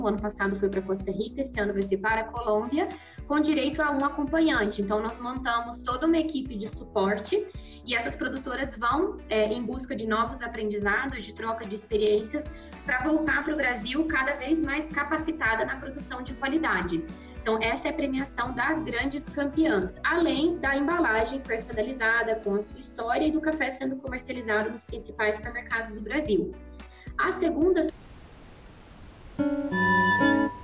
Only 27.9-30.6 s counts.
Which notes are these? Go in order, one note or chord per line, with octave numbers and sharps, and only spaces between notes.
C#4 D4
G2 F#3 B5 A6
A3 C#4 D#4